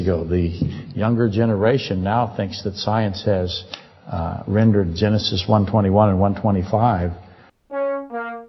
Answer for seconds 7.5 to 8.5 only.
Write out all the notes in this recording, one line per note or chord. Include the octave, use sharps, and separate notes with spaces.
C#4
A#3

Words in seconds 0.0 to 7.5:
ago, the younger generation now thinks that science has uh, rendered Genesis 121 and 125